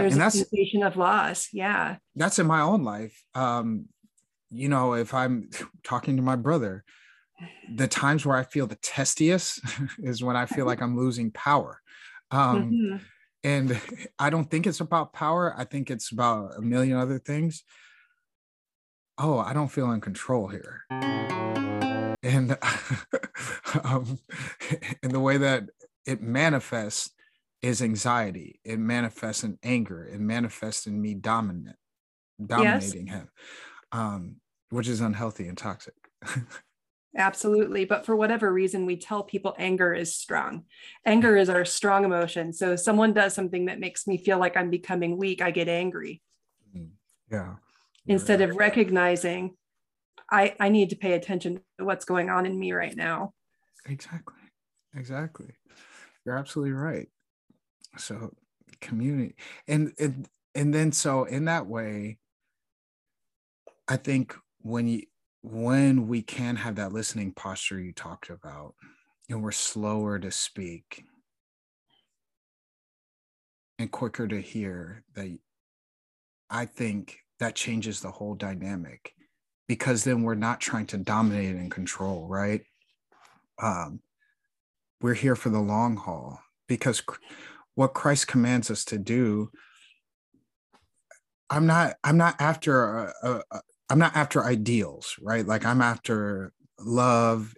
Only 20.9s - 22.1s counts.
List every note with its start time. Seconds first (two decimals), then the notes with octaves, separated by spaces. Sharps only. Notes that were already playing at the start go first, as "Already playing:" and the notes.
Already playing: C3
21.02 A2 C#4
21.29 A2 F#3
21.55 G#2 C#4
21.81 A2 C4